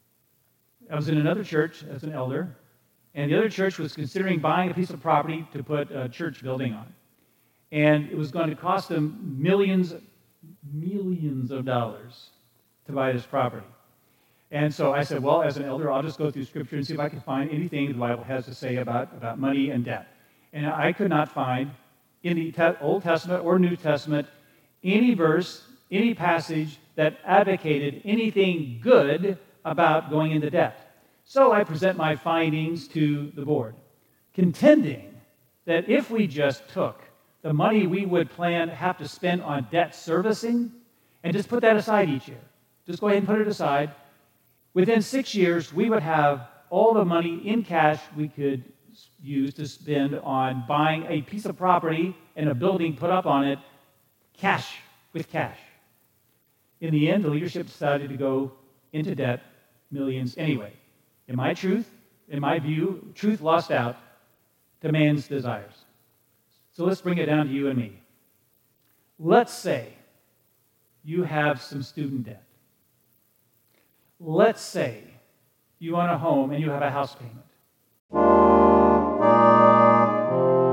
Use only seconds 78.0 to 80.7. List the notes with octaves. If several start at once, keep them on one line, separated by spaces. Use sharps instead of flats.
D#2 D#3 G#3 D4 F4
A#2 G#3 D#4 G#4 D5
C3 F3 C4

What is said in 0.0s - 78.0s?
I was in another church as an elder, and the other church was considering buying a piece of property to put a church building on. And it was going to cost them millions, millions of dollars to buy this property. And so I said, well, as an elder, I'll just go through Scripture and see if I can find anything the Bible has to say about, about money and debt. And I could not find in the te- Old Testament or New Testament any verse, any passage that advocated anything good about going into debt. So I present my findings to the board, contending that if we just took the money we would plan have to spend on debt servicing and just put that aside each year, just go ahead and put it aside, within six years we would have all the money in cash we could use to spend on buying a piece of property and a building put up on it, cash with cash. In the end, the leadership decided to go into debt, millions anyway. In my truth, in my view, truth lost out to man's desires. So let's bring it down to you and me. Let's say you have some student debt. Let's say you own a home and you have a house payment.